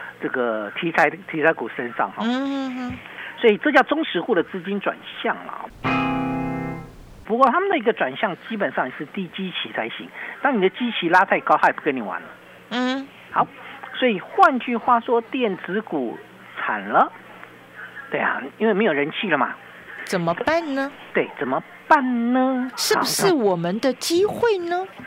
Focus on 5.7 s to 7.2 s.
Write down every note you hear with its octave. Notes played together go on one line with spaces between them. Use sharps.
C3 E3 A#3 C4 G#4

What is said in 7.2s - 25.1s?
不过他们的一个转向基本上也是低基期才行，当你的基期拉太高，他也不跟你玩了。嗯，好，所以换句话说，电子股惨了。对啊，因为没有人气了嘛。怎么办呢？对，怎么办呢？是不是我们的机会呢？